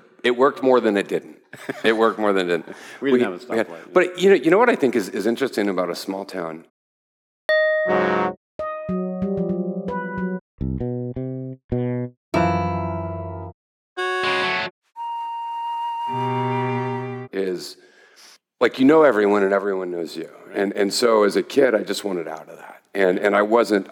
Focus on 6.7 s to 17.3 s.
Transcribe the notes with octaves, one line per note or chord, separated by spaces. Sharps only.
D#5
C#2 G#2 F#3
D#5
F#3
G3
F3
F#3
B4
F#3
C2
B2
C3
B2
F#2 E3 F3 E4 F5
F#4 C#5
C#3 G#3
F#3 A3
A#5
B2 G4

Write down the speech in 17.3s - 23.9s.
is, like you know everyone and everyone knows you, and and so as a kid, I just wanted out of that, and and I wasn't.